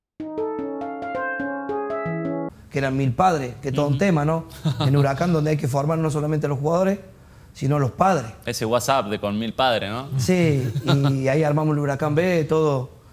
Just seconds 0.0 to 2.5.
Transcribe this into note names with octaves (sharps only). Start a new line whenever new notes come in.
D#4
A4
C#4
F5
F5
C5
C#4
G#4
E5
E3
C#4